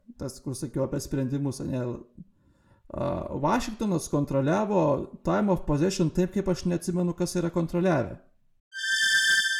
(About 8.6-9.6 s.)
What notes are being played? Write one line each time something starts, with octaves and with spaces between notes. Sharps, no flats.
G6 A6